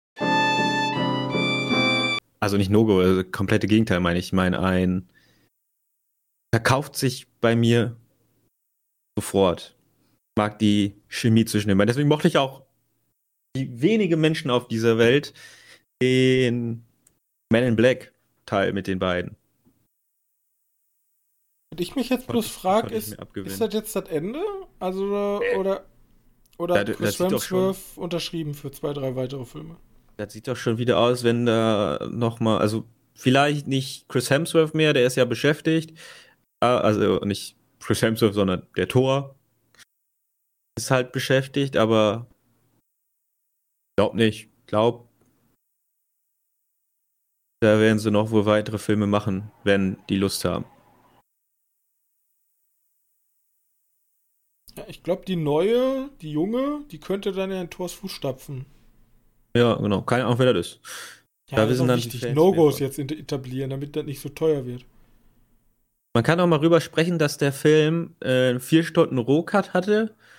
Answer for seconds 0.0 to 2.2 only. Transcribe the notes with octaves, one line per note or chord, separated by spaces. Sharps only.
C3 F3 G#3 D4 A5
C3 F3 G#3 D4
C3 F3 G#3 D4 B5
C3 F3 G#3 D4 D6
B2 G#3 C4 E4 D6